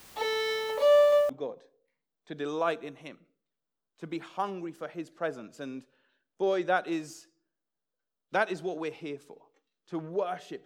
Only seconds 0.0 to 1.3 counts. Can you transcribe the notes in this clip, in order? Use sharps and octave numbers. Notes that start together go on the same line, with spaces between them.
A4
D5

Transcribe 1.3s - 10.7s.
God, to delight in Him, to be hungry for His presence. And boy, that is, that is what we're here for to worship